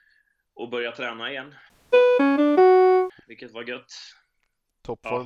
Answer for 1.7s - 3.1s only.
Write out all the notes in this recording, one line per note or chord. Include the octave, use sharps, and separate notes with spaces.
B4
C#4
D4
F#4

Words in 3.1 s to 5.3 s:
vilket var gött. Toppform?